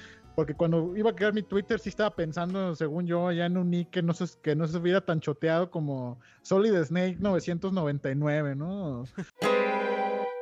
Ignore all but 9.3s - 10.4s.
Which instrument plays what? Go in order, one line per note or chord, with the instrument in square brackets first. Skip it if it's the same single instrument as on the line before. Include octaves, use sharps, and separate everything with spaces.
[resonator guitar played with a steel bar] G3 G#3 C4 [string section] B4 G5